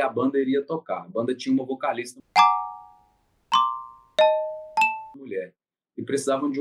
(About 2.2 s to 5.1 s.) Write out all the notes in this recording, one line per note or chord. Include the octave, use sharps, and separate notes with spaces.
F#5 G#5 A#5 D6
A#5 C6 D6
D#5 A5
A5 E7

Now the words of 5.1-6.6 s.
mulher e precisavam de